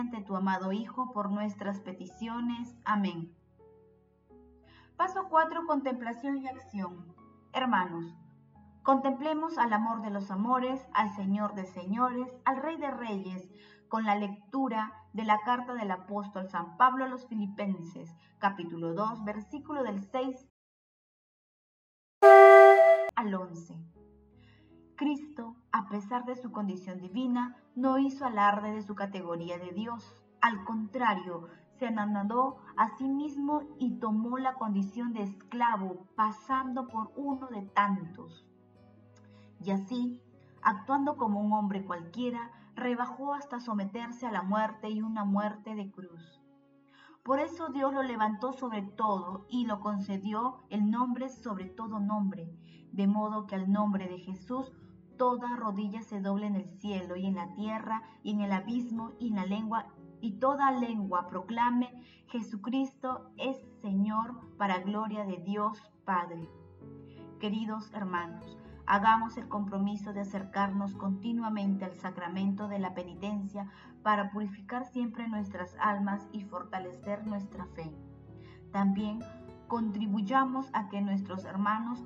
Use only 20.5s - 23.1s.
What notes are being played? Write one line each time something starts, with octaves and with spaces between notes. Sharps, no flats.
G4 E5